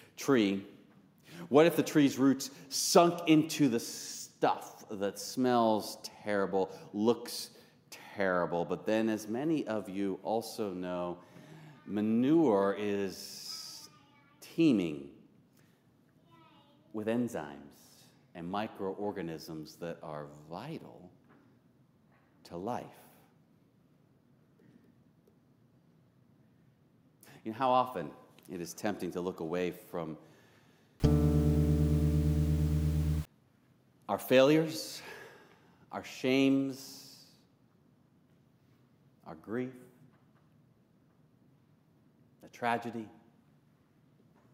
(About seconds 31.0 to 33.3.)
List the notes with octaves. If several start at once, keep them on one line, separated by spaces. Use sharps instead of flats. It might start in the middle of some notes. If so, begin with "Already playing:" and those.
D#2 D3